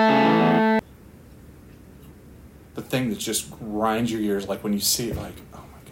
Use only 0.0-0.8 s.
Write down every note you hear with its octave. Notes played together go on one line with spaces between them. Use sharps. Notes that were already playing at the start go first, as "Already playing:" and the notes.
Already playing: A3
C#3
E3
E2